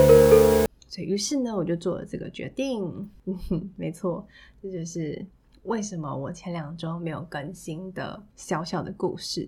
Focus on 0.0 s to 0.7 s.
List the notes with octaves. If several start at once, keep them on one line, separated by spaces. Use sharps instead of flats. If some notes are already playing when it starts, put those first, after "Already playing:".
Already playing: D2 D3 B4 C5
A#4
A4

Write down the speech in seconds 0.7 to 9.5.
所以，于是呢，我就做了这个决定。嗯哼，没错，这就是。为什么我前两周没有更新的小小的故事？